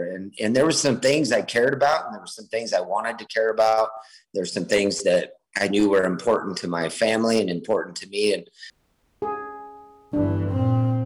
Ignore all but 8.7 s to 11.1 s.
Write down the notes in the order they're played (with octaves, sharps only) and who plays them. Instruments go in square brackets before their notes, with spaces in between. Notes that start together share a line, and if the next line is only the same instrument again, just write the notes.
[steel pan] G#4
[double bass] G1 E3 [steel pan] D4
[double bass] A#2 C4